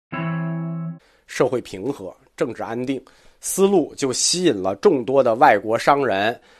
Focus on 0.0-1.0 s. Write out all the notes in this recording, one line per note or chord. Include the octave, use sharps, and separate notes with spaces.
E3 C4 E4 C#5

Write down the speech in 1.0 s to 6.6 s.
社会平和，政治安定，丝路就吸引了众多的外国商人，